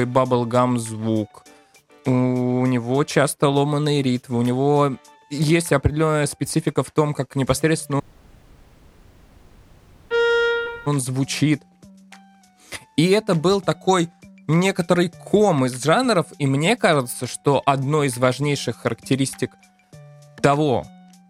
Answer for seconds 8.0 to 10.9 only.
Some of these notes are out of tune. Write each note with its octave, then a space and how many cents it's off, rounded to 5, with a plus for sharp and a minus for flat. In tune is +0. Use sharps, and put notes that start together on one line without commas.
A#4 +10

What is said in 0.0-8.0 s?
баблгам звук у него часто ломаные ритмы, у него есть определенная специфика в том, как непосредственно